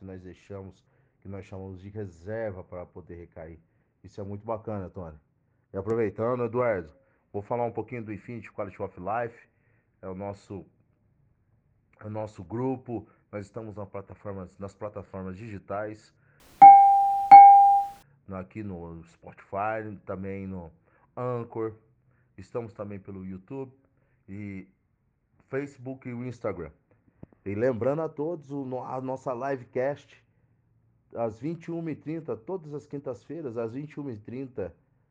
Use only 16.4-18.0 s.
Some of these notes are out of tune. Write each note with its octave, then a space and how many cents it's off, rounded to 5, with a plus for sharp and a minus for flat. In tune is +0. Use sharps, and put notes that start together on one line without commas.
G5 +25
G5 +35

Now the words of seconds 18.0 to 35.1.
aqui no Spotify, também no Anchor. Estamos também pelo YouTube e Facebook e o Instagram. E lembrando a todos, a nossa livecast às 21h30, todas as quintas-feiras, às 21h30,